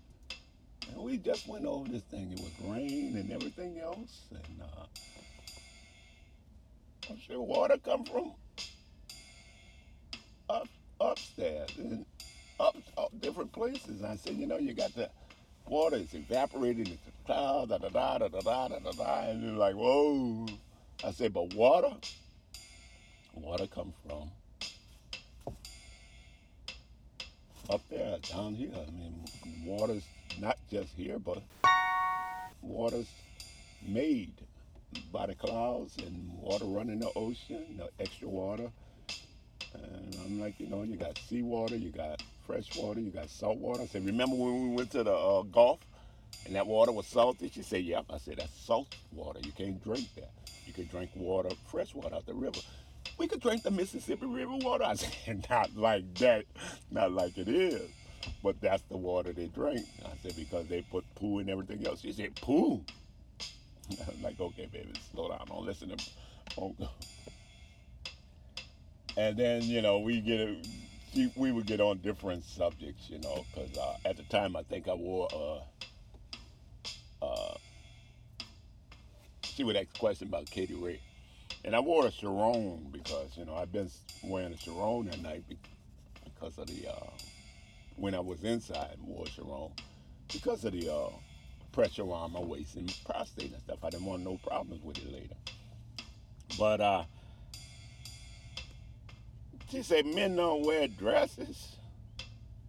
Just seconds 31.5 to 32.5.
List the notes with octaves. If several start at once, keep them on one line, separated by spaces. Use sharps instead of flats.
F#5 A#5 C#6 A#6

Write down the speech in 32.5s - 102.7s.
water's made by the clouds and water running the ocean, the extra water and I'm like, you know, you got seawater, you got fresh water, you got salt water. I said, remember when we went to the uh, Gulf and that water was salty? She said, yep. I said, that's salt water. You can't drink that. You can drink water, fresh water out the river. We could drink the Mississippi River water. I said, not like that, not like it is. But that's the water they drink. I said, because they put poo and everything else. She said, poo? I'm like, okay, baby, slow down. Don't listen to don't, and then you know we get a, we would get on different subjects, you know, because uh, at the time I think I wore uh, uh, she would ask a question about Katie Ray, and I wore a sarong because you know I've been wearing a sarong that night because of the uh, when I was inside wore a because of the uh, pressure on my waist and prostate and stuff. I didn't want no problems with it later, but uh she said, men don't wear dresses.